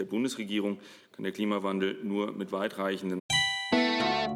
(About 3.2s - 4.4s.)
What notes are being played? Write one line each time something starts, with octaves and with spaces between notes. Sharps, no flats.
G5 B5
A3 B3 E4
D2 F4 F#4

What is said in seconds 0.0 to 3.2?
der Bundesregierung kann der Klimawandel nur mit weitreichenden